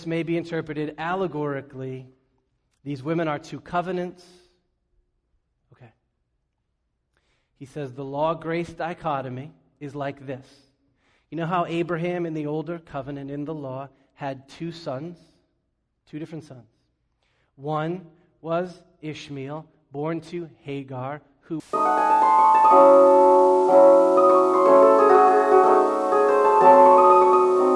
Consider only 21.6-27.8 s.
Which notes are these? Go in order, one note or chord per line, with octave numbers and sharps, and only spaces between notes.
A3 D#4 D#5
F#5
G#5
A5
C6
C#6
A5
D#6
F#3 C#4 E4 C#6
F#3 C#4 E4
D#6
C#6
C6
A3 C#4 E4 C#5
A4
G#4
F#4
G#4
G#4
F#4
A3 D#4
G#4
C5
A5
F#3 A3 C4 A5
C6
C#6
D#6
D#6
C#6
D#6
C4 D#4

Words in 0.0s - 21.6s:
may be interpreted allegorically. These women are two covenants. Okay. He says the law grace dichotomy is like this. You know how Abraham in the older covenant in the law had two sons? Two different sons. One was Ishmael, born to Hagar, who